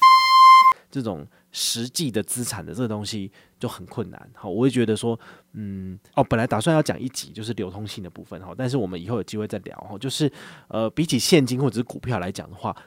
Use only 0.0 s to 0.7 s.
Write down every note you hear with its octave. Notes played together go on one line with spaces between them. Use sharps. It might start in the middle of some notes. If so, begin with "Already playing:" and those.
C6